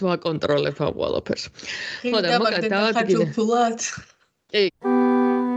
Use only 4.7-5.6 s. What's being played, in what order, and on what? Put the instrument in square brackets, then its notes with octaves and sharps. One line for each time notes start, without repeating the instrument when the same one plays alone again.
[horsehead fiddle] B3 [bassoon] G4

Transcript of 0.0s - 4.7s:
ვაკონტროლებ ამ ყველაფერს. ხო და მოკლედ დავადგინე. კი,